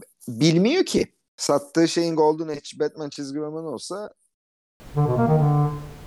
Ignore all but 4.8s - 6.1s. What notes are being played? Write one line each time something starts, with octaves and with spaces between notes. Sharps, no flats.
D3
B2
A#3
D#3
D3